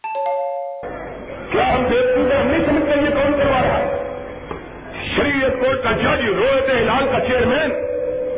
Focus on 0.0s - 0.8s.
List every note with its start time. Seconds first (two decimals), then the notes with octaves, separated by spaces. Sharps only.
0.04 A5
0.15 C#5
0.26 F5